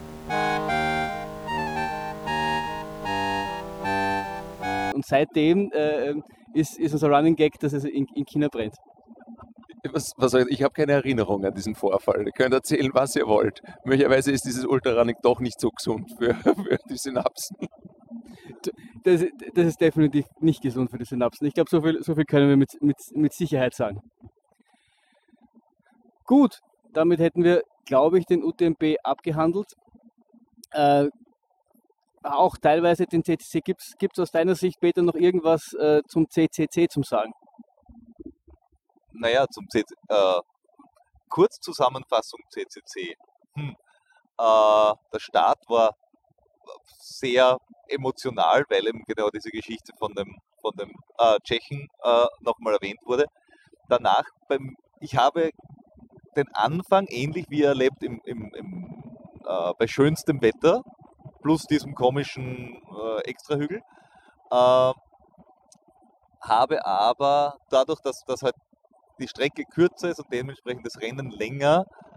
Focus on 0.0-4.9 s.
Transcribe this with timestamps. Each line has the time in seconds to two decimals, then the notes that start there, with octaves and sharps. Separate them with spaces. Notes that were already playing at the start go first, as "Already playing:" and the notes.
Already playing: D#2
0.29 D#3 G#3 F#5 G#5
0.68 D#2 F5 G5
1.08 D#3 G#3
1.47 D#2 A#5
1.57 A5
1.66 G#5
1.76 G5 A5
1.87 D#3 G#3
2.26 D#2 G#5 A#5
2.66 D#3 G#3
3.05 G2 G#5 A#5
3.44 E3 G3
3.83 G2 G5 A5
4.23 E3 G3
4.62 G2 F#5 G#5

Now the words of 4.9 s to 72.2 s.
Und seitdem äh, ist, ist unser Running Gag, dass es in, in China brennt was, was ich habe keine Erinnerung an diesen Vorfall. Ihr könnt erzählen, was ihr wollt. Möglicherweise ist dieses Ultrarunning doch nicht so gesund für, für die Synapsen. Das, das, ist definitiv nicht gesund für die Synapsen. Ich glaube, so viel, so viel können wir mit, mit, mit Sicherheit sagen. Gut, damit hätten wir, glaube ich, den UTMB abgehandelt. Äh, auch teilweise den CCC. Gibt es aus deiner Sicht, Peter, noch irgendwas äh, zum CCC zum Sagen? Naja, zum CC, äh, Kurzzusammenfassung CCC. Hm. Äh, der Start war sehr emotional, weil eben genau diese Geschichte von dem, von dem äh, Tschechen äh, nochmal erwähnt wurde. Danach, beim, ich habe den Anfang ähnlich wie erlebt im, im, im äh, bei schönstem Wetter plus diesem komischen äh, Extrahügel. Äh, habe aber dadurch, dass, dass halt die Strecke kürzer ist und dementsprechend das Rennen länger,